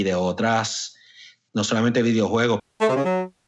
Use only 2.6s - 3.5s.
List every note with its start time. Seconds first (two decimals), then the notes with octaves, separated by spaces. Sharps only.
2.81 A3
2.89 C3
2.97 C#3
3.04 F#3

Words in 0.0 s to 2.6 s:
de otras, no solamente videojuegos,